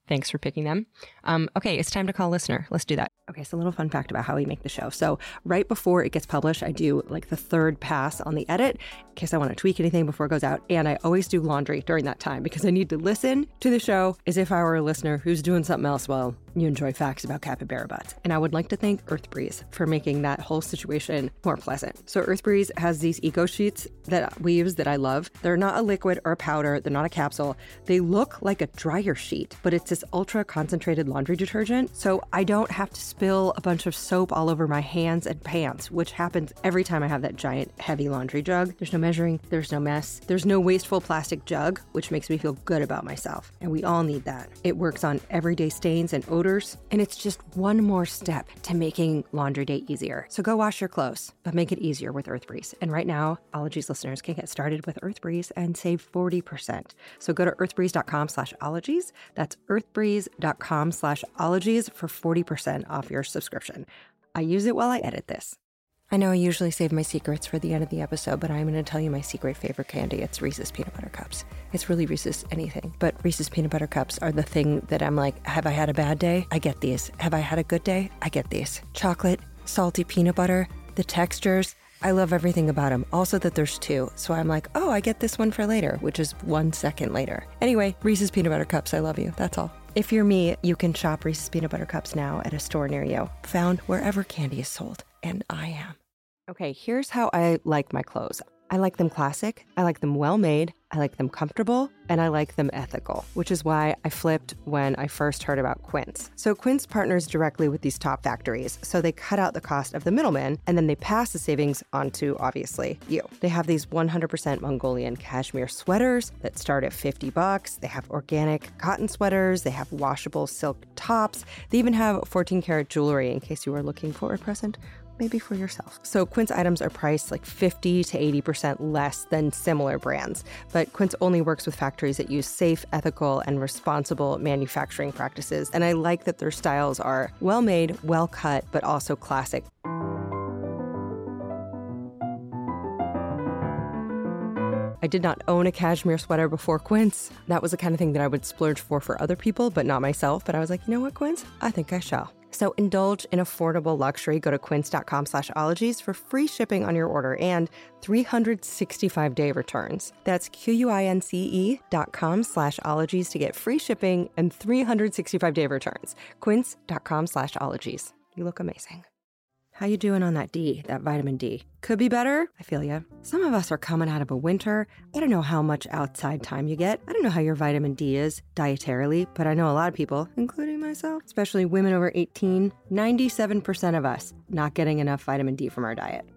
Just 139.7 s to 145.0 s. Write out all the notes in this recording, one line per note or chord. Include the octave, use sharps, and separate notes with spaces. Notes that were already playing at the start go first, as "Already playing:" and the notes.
E3 C6
G2
G2
G2 C6
B3
E3 D5
B3 C5
G2 B4
G2 A4
B3 B4
G2 D5
E5
G2
B3
B2
B3
B2 F5
B2
B2 A5
F2 B5
G3 A5
F2 F5
F2 D5
D3
B4
F2
D2
D2
A3
A3 B4
F3
A3
A2 B4
A2 C5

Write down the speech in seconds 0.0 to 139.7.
Thanks for picking them. Um, okay, it's time to call listener. Let's do that. Okay, so a little fun fact about how we make the show. So right before it gets published, I do like the third pass on the edit in case I want to tweak anything before it goes out. And I always do laundry during that time because I need to listen to the show as if I were a listener who's doing something else while you enjoy facts about capybara butts. And I would like to thank EarthBreeze for making that whole situation more pleasant. So EarthBreeze has these eco sheets that we use that I love. They're not a liquid or a powder, they're not a capsule. They look like a dryer sheet, but it's this ultra concentrated laundry detergent. So I don't have to spill a bunch of soap all over my hands and pants, which happens every time I have that giant heavy laundry jug. There's no measuring, there's no mess, there's no wasteful plastic jug, which makes me feel good about myself. And we all need that. It works on everyday stains and and it's just one more step to making laundry day easier. So go wash your clothes, but make it easier with Earth Breeze. And right now, Ologies listeners can get started with Earth Breeze and save 40%. So go to earthbreeze.com slash ologies. That's earthbreeze.com slash ologies for 40% off your subscription. I use it while I edit this. I know I usually save my secrets for the end of the episode, but I'm going to tell you my secret favorite candy. It's Reese's Peanut Butter Cups. It's really Reese's anything, but Reese's Peanut Butter Cups are the thing that I'm like, have I had a bad day? I get these. Have I had a good day? I get these. Chocolate, salty peanut butter, the textures. I love everything about them. Also, that there's two. So I'm like, oh, I get this one for later, which is one second later. Anyway, Reese's Peanut Butter Cups, I love you. That's all. If you're me, you can shop Reese's Peanut Butter Cups now at a store near you, found wherever candy is sold. And I am. Okay, here's how I like my clothes. I like them classic, I like them well made, I like them comfortable, and I like them ethical, which is why I flipped when I first heard about Quince. So Quince partners directly with these top factories, so they cut out the cost of the middleman and then they pass the savings on to obviously you. They have these 100% Mongolian cashmere sweaters that start at 50 bucks. They have organic cotton sweaters, they have washable silk tops. They even have 14 karat jewelry in case you are looking for a present maybe for yourself. So Quince items are priced like 50 to 80% less than similar brands, but Quince only works with factories that use safe, ethical, and responsible manufacturing practices. And I like that their styles are well made, well cut, but also classic.